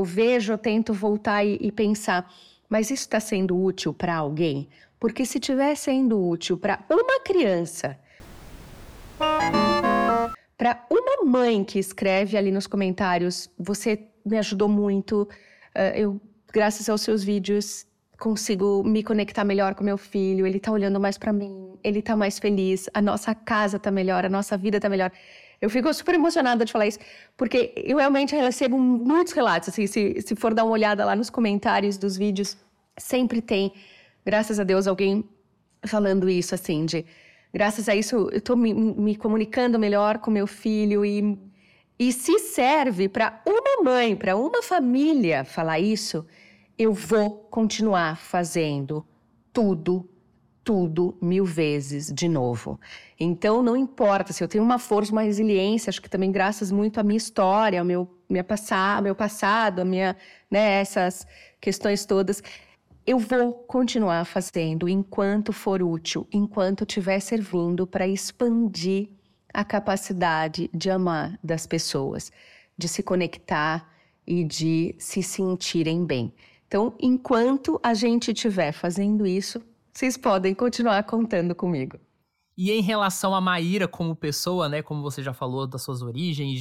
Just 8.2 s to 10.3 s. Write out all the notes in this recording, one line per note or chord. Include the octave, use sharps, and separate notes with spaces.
D#4 D5 F7
A1 G#5 B5 C7
A#2 G#3 D5 A5
F4
G#3 B3 F4 C#5
A#3 E6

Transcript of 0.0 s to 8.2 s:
vejo, eu tento voltar e, e pensar: mas isso está sendo útil para alguém? Porque se estiver sendo útil para uma criança,